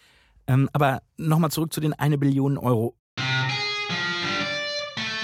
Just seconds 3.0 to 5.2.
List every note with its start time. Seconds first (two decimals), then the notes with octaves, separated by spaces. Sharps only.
3.18 C3
3.50 G#4
3.90 F3
4.22 D3 G3
4.41 D5
4.98 A3